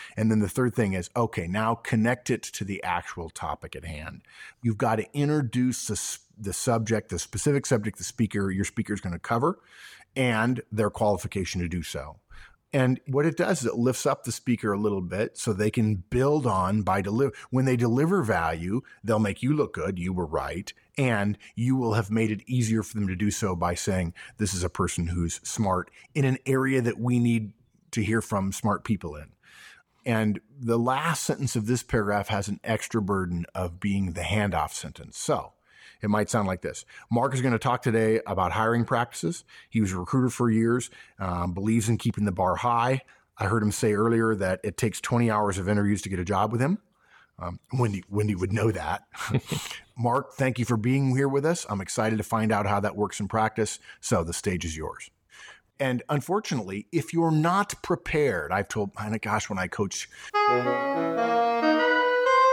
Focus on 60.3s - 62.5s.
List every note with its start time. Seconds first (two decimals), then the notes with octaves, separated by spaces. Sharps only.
60.34 G#4
60.49 B2
60.65 C#4
60.94 E3
61.17 A#3
61.62 D#4
61.79 B4
62.26 C5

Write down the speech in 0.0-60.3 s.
And then the third thing is, okay, now connect it to the actual topic at hand. You've got to introduce the, the subject, the specific subject the speaker, your speaker is going to cover and their qualification to do so. And what it does is it lifts up the speaker a little bit so they can build on by deliver. When they deliver value, they'll make you look good. You were right. And you will have made it easier for them to do so by saying, this is a person who's smart in an area that we need to hear from smart people in. And the last sentence of this paragraph has an extra burden of being the handoff sentence. So it might sound like this. Mark is going to talk today about hiring practices. He was a recruiter for years, um, believes in keeping the bar high. I heard him say earlier that it takes 20 hours of interviews to get a job with him. Um, Wendy, Wendy would know that. Mark, thank you for being here with us. I'm excited to find out how that works in practice. So the stage is yours. And unfortunately, if you're not prepared, I've told, oh my gosh, when I coach